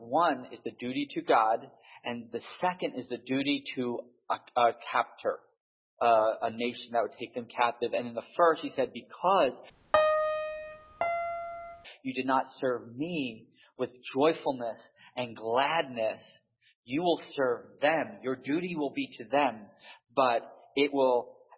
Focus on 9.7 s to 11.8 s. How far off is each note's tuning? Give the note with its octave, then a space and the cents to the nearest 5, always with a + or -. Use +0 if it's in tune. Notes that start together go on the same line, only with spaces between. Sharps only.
D#5 -15
F5 -40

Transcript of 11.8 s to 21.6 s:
you did not serve me with joyfulness and gladness, you will serve them. Your duty will be to them, but it will